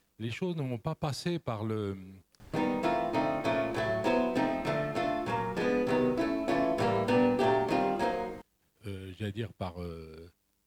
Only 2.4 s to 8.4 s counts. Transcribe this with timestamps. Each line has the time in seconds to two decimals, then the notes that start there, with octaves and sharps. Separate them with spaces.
2.54 D#3 G3 B3 D#4
2.83 E3 A3 C4 F4 A#4
3.13 D3 F3 A3 C4 D#4
3.44 A#2 F3 A3 C#4
3.74 A2 F#3 A3
4.04 F#3 B3 E4 A4 C5
4.35 F3 A3 C4 D#4
4.65 D3 F3 A3 D4
4.95 A3 D4 F4 A4
5.26 A#2 F#3 A#3
5.57 F3 G#3 B3 D4
5.87 C3 D#3 F#3 B3
6.17 A3 C#4 E4
6.48 E3 A3 C#4 F4
6.78 A2 E3 G3 A#3
7.08 A#2 G3 B3 D4
7.39 A#2 F#3 A3 D4 G4
7.68 D#3 G3 C4 F4
7.99 F#3 A#3 D#4 G4 C5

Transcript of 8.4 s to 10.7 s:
euh, dire par, euh,